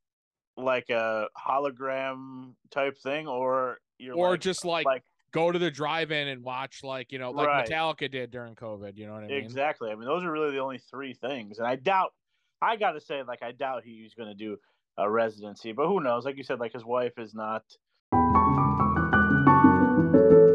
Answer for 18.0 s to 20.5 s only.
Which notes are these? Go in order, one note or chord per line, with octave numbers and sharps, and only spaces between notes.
E2 G5 B5
E1
A5 C#6
C#3
B5 D6
E1
E1 C#6 E6
E3 D6 F#6
E1 D6 F#6
C#3
F#2 A5 C#6
F#2
B3
E3
F#2 A4 C#5
E3 A4 C#5